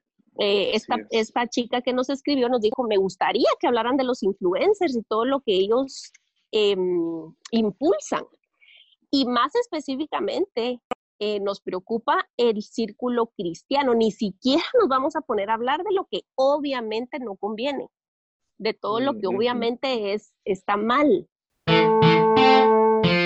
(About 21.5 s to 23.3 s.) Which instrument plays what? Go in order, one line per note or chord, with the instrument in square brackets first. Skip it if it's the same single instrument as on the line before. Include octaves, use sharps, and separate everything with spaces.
[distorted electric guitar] E3 [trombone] A3
[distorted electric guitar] E3
C4
F3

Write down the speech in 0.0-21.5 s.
Eh, esta, esta chica que nos escribió nos dijo, me gustaría que hablaran de los influencers y todo lo que ellos Em, impulsan. Y más específicamente, eh, nos preocupa el círculo cristiano. Ni siquiera nos vamos a poner a hablar de lo que obviamente no conviene, de todo lo que obviamente es, está mal.